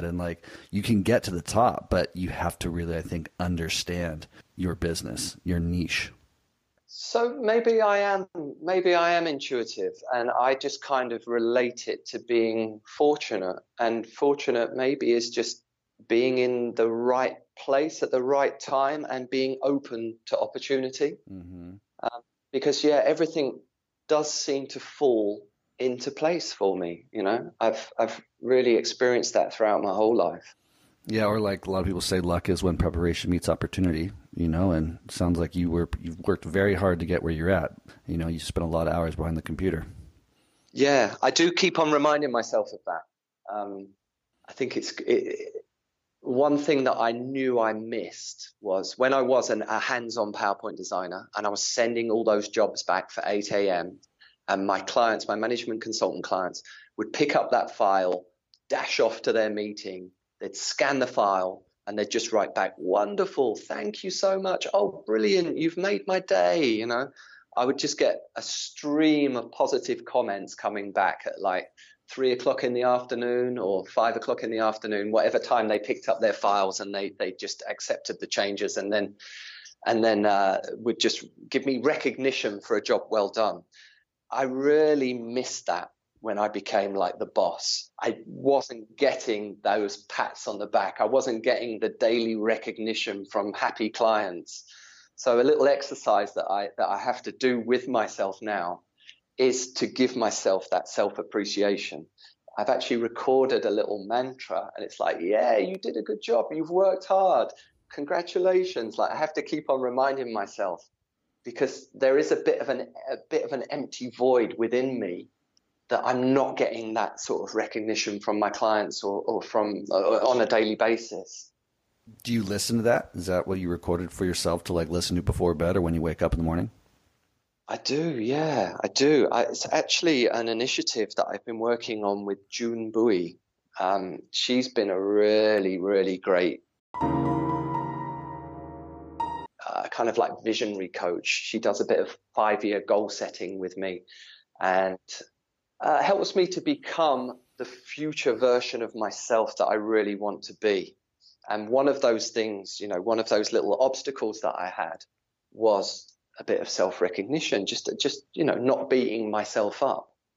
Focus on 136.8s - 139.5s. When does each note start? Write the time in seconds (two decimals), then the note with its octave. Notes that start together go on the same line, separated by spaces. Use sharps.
136.94 B5
137.01 D#2 C#3 E3 A#3 D#4 A#5
137.25 B5
137.49 B5
137.74 A#5
139.20 A#5